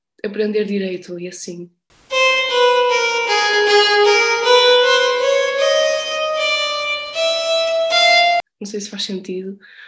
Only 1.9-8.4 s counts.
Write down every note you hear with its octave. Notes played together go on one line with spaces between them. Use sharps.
C5
B4
A#4
G#4
G#4
A#4
B4
C5
C#5
D#5
D5
E5
F5